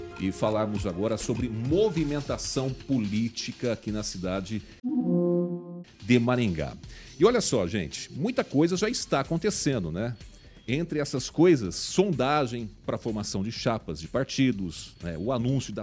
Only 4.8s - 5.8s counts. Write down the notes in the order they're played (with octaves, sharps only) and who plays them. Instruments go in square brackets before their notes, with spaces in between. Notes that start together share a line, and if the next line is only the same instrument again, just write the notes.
[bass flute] B3
D#4
B3
F3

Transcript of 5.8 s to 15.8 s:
de Maringá. E olha só, gente, muita coisa já está acontecendo, né? Entre essas coisas, sondagem para a formação de chapas de partidos, né, o anúncio da